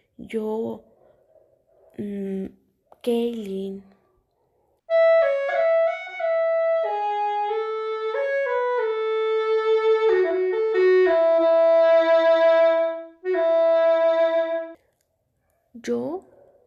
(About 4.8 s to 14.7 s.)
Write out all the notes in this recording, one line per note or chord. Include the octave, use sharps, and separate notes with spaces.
E5
C#5
F#5
E5
F#5
F#5
E5
G#4
A4
C#5
B4
A4
F#4
E4
F#4
A4
F#4
E4
E4
F#4
E4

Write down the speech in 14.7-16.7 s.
yo